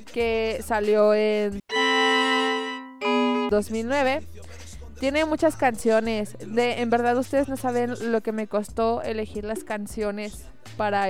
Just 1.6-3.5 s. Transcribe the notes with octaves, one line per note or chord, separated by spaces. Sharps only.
C4 A4 G5 B5
B3 G#4 D5